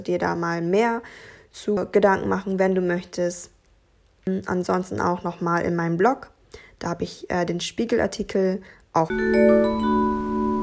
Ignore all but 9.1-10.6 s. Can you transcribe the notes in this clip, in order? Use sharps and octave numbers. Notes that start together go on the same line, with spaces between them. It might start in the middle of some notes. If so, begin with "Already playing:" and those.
Already playing: A3 F#4
E4 A4
A3 D5
E4 D6
A3 B5
D4 F#4 B5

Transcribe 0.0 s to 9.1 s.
dir da mal mehr zu Gedanken machen, wenn du möchtest. Ansonsten auch nochmal in meinem Blog. Da habe ich äh, den Spiegelartikel auch